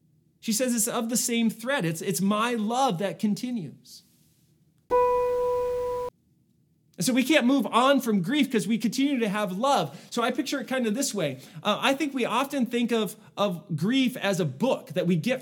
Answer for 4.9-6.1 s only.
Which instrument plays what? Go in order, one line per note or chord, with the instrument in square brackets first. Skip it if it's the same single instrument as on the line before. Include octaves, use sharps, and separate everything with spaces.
[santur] B4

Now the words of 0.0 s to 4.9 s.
She says it's of the same thread. It's, it's my love that continues.